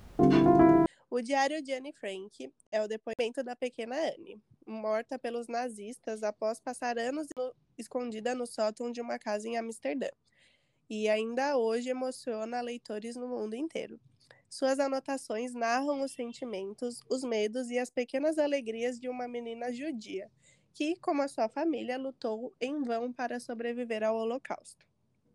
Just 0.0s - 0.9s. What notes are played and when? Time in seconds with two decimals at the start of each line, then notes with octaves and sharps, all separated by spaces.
0.19 D3 G3 C4 F4
0.33 E4
0.46 F4
0.59 E4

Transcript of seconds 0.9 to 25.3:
O Diário de Anne Frank é o depoimento da pequena Anne, morta pelos nazistas após passar anos escondida no sótão de uma casa em Amsterdã. E ainda hoje emociona leitores no mundo inteiro. Suas anotações narram os sentimentos, os medos e as pequenas alegrias de uma menina judia que, como a sua família, lutou em vão para sobreviver ao Holocausto.